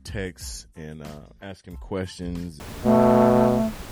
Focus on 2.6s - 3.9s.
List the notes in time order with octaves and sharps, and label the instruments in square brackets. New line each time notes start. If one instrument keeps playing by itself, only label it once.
[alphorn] B2 [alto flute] A3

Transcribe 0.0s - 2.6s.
text and uh, ask him questions